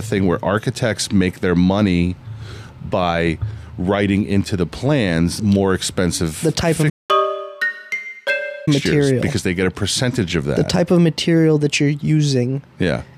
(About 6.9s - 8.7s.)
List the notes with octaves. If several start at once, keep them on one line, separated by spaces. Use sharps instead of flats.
G4 D5 D#5 C#6 D#6 F#7
F#6 A#6
C7
C#5 D5 G6 C7 E7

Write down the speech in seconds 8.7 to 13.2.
material. because they get a percentage of that. The type of material that you're using, yeah.